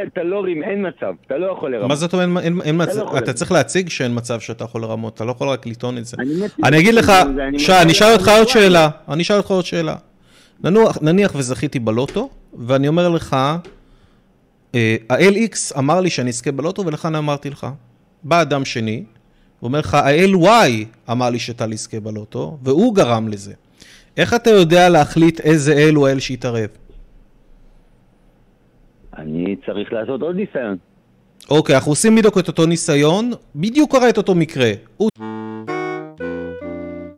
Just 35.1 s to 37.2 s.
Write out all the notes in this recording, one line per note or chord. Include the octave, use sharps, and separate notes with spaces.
A2
D#3 F#4
F2 B4
F2 D4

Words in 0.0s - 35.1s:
אתה לא רים, אין מצב, אתה לא יכול לרמות. מה זאת אומרת, אין- אין מצב, לא אתה. צריך להציג שאין מצב שאתה יכול לרמות, אתה לא יכול רק לטעון את זה. אני אני אגיד לך, שי, אני אשאל אותך עוד שאלה, אני אשאל אותך עוד שאלה. נניח, וזכיתי בלוטו, ואני אומר לך, אה, ה-LX אמר לי שאני אזכה בלוטו, ולכן אמרתי לך. בא אדם שני, ואומר לך, ה-LY אמר לי שטל יזכה בלוטו, והוא גרם לזה. איך אתה יודע להחליט איזה אל הוא האל שיתערב? אני צריך לעשות עוד ניסיון. אוקיי, אנחנו עושים בדיוק את אותו ניסיון, בדיוק קרה את אותו מקרה. הוא